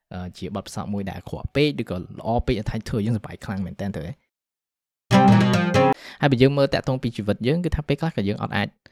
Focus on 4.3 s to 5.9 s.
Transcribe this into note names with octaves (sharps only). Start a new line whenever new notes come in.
C3 G3 C4
A#2 E3
B2
F3
C#3 C4